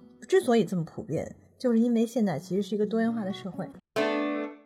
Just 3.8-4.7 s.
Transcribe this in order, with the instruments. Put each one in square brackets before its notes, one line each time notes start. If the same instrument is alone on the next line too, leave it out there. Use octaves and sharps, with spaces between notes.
[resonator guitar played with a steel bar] A3 B3 D4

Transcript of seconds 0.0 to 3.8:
之所以这么普遍，就是因为现在其实是一个多元化的社会。